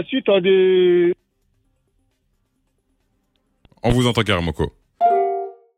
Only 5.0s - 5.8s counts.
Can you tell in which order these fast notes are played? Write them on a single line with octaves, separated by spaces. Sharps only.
F5 A#4 G4 F#5